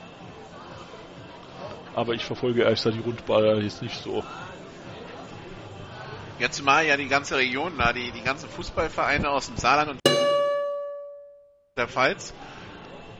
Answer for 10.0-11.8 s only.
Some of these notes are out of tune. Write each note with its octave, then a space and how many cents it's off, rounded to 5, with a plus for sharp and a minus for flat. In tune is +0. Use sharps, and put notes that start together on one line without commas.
D5 -40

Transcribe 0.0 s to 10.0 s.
Aber ich verfolge erst die Rundballer jetzt nicht so. Jetzt mal ja die ganze Region, da die, die ganzen Fußballvereine aus dem Saarland und